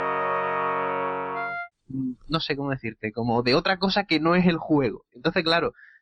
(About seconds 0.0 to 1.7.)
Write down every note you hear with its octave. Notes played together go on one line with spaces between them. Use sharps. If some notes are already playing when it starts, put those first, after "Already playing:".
Already playing: F#2 C#3 F#3 D#5
F5